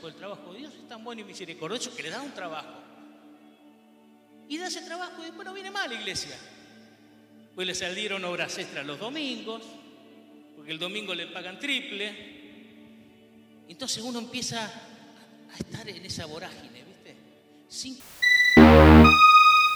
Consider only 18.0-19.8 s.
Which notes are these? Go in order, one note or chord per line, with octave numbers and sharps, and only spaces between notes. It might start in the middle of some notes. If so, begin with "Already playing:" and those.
B6
D#2
D#6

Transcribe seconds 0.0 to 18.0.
por el trabajo. Dios es tan bueno y misericordioso que le da un trabajo. Y da ese trabajo y después no viene mal la iglesia. Pues le salieron obras extras los domingos, porque el domingo le pagan triple, entonces uno empieza a estar en esa vorágine, ¿viste? sin